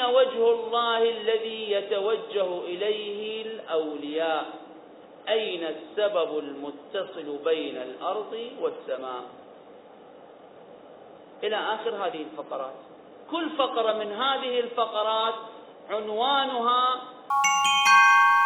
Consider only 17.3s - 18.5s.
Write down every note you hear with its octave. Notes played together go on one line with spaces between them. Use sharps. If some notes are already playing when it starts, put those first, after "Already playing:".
Already playing: G#5 C#6 F6
C#7 F7
D#7 G7
A#5 C#6 G6 C7 D#7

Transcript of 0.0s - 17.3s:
وجه الله الذي يتوجه إليه الأولياء؟ أين السبب المتصل بين الأرض والسماء؟ إلى آخر هذه الفقرات. كل فقرة من هذه الفقرات عنوانها